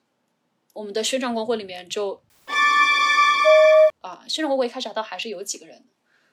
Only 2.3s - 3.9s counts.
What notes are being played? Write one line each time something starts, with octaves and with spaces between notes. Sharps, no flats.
C#6 D6 A6
D#5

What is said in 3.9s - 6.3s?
啊，宣传工会一开始倒还是有几个人，